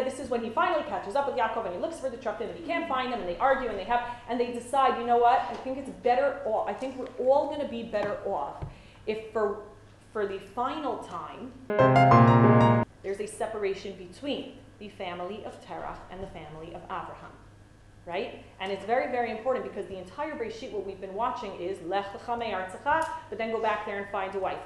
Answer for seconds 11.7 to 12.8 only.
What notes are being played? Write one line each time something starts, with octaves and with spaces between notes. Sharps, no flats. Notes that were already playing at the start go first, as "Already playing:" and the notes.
Already playing: G#3
C3 C5
F5
A#2 C6
A#5
G#3
A#5